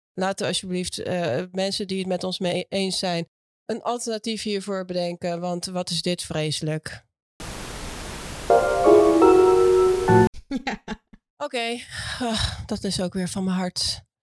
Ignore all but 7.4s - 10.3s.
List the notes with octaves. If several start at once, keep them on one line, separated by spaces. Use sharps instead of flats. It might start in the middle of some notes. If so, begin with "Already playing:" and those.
G4 A#4 C5 D5 F5
E4 F4 G#4 D5 C#6
F#4 G4 A#4 E6
A2 F3 F#4 F#5 A5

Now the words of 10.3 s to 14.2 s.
Ja. Oké, ah, dat is ook weer van mijn hart.